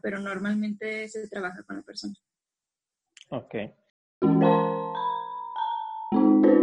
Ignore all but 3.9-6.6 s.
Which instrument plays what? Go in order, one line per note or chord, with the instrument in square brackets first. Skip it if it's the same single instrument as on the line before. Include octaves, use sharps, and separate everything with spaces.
[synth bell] E3 G#3 C#4 F#4
A#4 C5 F5 A5 A#5 C6
A#5 B5
A5 A#5
G#3 C4 D#4
C#4 D#4 F4 A4 B4 C5